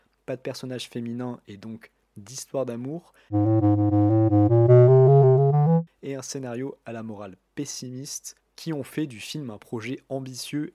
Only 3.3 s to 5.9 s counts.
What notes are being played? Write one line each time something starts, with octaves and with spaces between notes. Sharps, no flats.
G#2
A2
G#2
G#2
G#2
A2
G#2
A#2
B2
C3
C#3
C3
C#3
D3
E3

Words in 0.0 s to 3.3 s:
Pas de personnage féminin et donc d'histoire d'amour